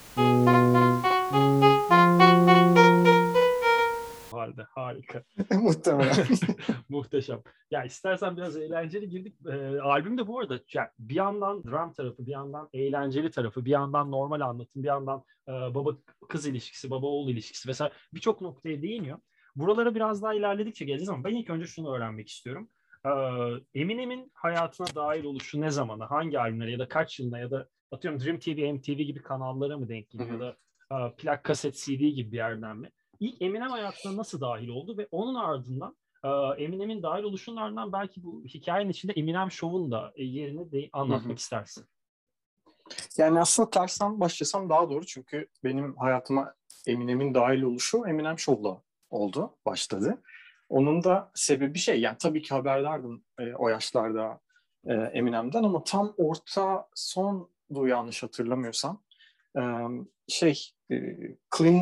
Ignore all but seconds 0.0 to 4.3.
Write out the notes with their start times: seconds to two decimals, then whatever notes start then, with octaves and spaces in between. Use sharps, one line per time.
0.18 B2 G#4
0.46 F4
0.74 F4
1.04 F#4
1.32 C#3 G#4
1.62 G#4
1.91 F3 F4
2.20 F#4
2.48 F#4
2.76 A#4
3.05 A#4
3.35 B4
3.63 A#4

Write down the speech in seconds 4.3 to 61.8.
halde. Harika. Muhtemelen. Muhteşem. Ya istersen biraz eğlenceli girdik. E, albüm de bu arada yani bir yandan dram tarafı, bir yandan eğlenceli tarafı, bir yandan normal anlatım, bir yandan e, baba kız ilişkisi, baba oğul ilişkisi vesaire birçok noktaya değiniyor. Buralara biraz daha ilerledikçe geleceğiz ama ben ilk önce şunu öğrenmek istiyorum. Ee, Eminem'in hayatına dahil oluşu ne zamana, hangi albümlere ya da kaç yılına ya da atıyorum Dream TV, MTV gibi kanallara mı denk geliyor ya da plak kaset CD gibi bir yerden mi? İlk Eminem hayatına nasıl dahil oldu ve onun ardından e, Eminem'in dahil oluşunun ardından belki bu hikayenin içinde Eminem Show'un da yerini de anlatmak Hı-hı. istersin. Yani aslında tersten başlasam daha doğru çünkü benim hayatıma Eminem'in dahil oluşu Eminem Show'la oldu, başladı. Onun da sebebi şey, yani tabii ki haberdardım e, o yaşlarda e, Eminem'den ama tam orta son du yanlış hatırlamıyorsam e, şey e, Clean